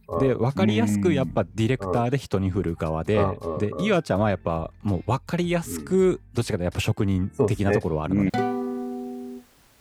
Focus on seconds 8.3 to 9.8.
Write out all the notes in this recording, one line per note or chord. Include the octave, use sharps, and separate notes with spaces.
B3 G4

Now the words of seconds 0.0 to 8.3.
う。ん。で、分かりやすくやっぱディレクターで人に振る側でうん、で、岩ちゃんはやっぱもう分かりやすく、どっちかとやっぱ職人的なところはあるのね。